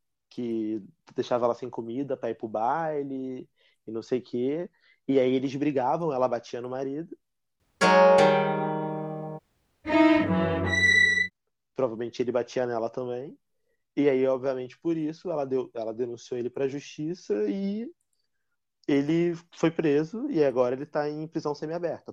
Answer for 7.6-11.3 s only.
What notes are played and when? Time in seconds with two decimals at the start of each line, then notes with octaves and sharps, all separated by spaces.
7.81 F#3 G#3 D#4 A#4 C#5
8.18 D#3 G3 G5
9.88 D#4 E4
10.25 F#2 E3
10.68 B6